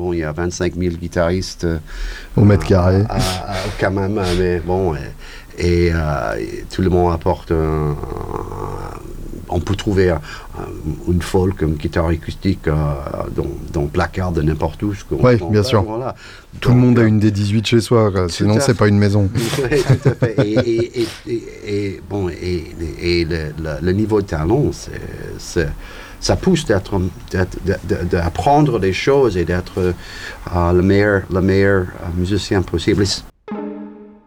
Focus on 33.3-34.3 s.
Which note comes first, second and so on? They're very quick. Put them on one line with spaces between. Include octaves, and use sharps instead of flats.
G#4 G#3 A4 D4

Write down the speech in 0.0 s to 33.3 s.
Bon, il y a 25 000 guitaristes. Au mètre carré. à- à- quand même, mais bon, et, tout le monde apporte un, un- on peut trouver un- un- une folk, une guitare acoustique euh, dans, dans le placard de n'importe où. qu'on bien sûr. Voilà. Tout le monde a euh, une D18 chez soi, quoi. sinon c'est pas une maison. Oui, tout à fait. Et, et- et- et- et, bon, et, et le, le- le niveau de talent, c'est- ça pousse d'être, d'apprendre des choses et d'être euh, le meilleur, le meilleur euh, musicien possible.